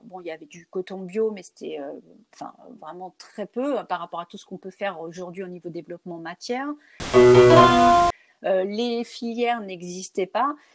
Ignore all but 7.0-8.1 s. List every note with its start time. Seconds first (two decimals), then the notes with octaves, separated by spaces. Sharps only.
7.14 B2
7.34 B2
7.50 E4
7.56 B3 F4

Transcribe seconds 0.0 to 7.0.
Bon, il y avait du coton bio, mais c'était, enfin, vraiment très peu par rapport à tout ce qu'on peut faire aujourd'hui au niveau développement matière.